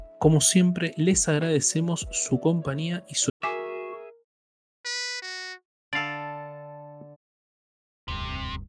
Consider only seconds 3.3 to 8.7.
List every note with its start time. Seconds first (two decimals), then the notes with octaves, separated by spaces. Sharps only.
3.43 F#4 G#4 A#4 E5 G#5 D6
4.85 B4
5.22 F#4
5.93 D3 A4 D5 F5
8.08 E1 D2 G2 C3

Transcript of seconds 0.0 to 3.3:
como siempre, les agradecemos su compañía y su